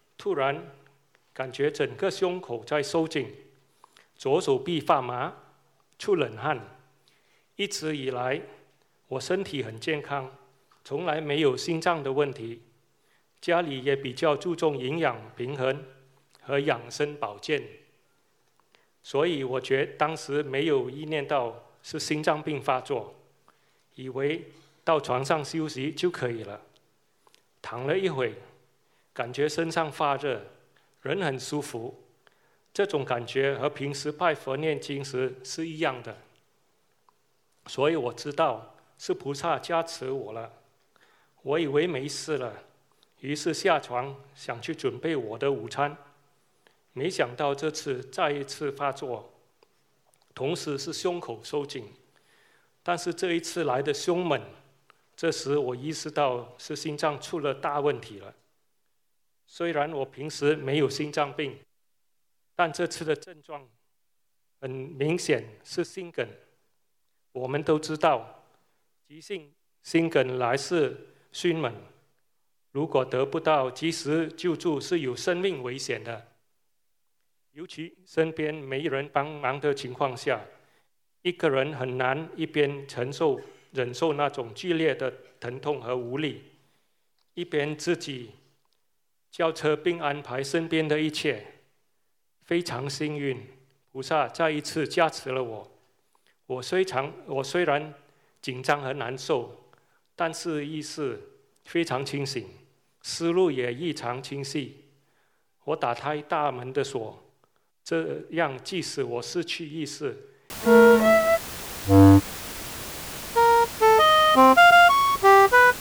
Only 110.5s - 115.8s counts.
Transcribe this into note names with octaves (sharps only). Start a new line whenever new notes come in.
A3 A#4
E5
G2
A#4
A4
D#5
C4
F5
F5
C#6
G4
B4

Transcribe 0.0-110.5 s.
突然。感觉整个胸口在收紧，左手臂发麻，出冷汗。一直以来，我身体很健康，从来没有心脏的问题。家里也比较注重营养平衡和养生保健，所以我觉当时没有意念到是心脏病发作，以为到床上休息就可以了。躺了一会，感觉身上发热。人很舒服，这种感觉和平时拜佛念经时是一样的，所以我知道是菩萨加持我了。我以为没事了，于是下床想去准备我的午餐，没想到这次再一次发作，同时是胸口收紧，但是这一次来的凶猛。这时我意识到是心脏出了大问题了。虽然我平时没有心脏病，但这次的症状很明显是心梗。我们都知道，急性心梗来势迅猛，如果得不到及时救助，是有生命危险的。尤其身边没人帮忙的情况下，一个人很难一边承受、忍受那种剧烈的疼痛和无力，一边自己叫车并安排身边的一切。非常幸运，菩萨再一次加持了我。我虽常我虽然紧张和难受，但是意识非常清醒，思路也异常清晰。我打开大门的锁。这样，即使我失去意识，